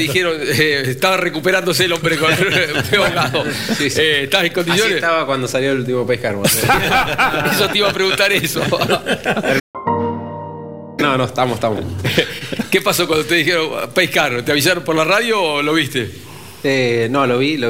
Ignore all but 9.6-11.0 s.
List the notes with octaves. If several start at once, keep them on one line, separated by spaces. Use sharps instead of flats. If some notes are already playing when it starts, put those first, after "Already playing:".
C6
G2 D#3 A#3 A#5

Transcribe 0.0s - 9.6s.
dijeron, eh, estaba recuperándose el hombre con feo ahogado. Eh, ¿Estás en Así condiciones? estaba cuando salió el último pescar. eso te iba a preguntar eso. Pero